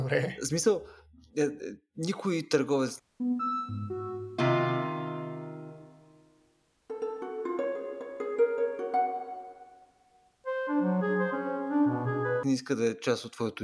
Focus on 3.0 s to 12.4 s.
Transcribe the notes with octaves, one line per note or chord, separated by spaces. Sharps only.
B3
E6
G#2
F#4
C3 D#3 D#4 F4
A4
A4
F#4
F4
C#5
G#4
C#5
G#4
A#4
C#5
F#4
F#5
C5
D4
F#3
G#4
C5
C#4
D4
B2
G#4
B4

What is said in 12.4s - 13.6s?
не иска да е част от твоето